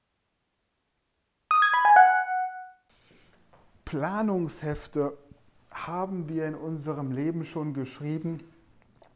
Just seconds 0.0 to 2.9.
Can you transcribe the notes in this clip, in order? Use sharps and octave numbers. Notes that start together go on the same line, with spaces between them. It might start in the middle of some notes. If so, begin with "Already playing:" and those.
D#6
G#6
B5
G#5
F#5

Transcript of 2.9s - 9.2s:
Planungshefte haben wir in unserem Leben schon geschrieben,